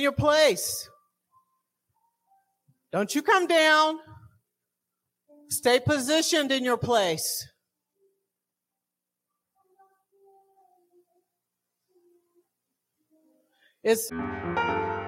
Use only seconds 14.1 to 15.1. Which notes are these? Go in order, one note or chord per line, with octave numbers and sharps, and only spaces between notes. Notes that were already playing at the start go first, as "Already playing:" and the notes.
Already playing: E2
G2
F3
A#4
G2 A4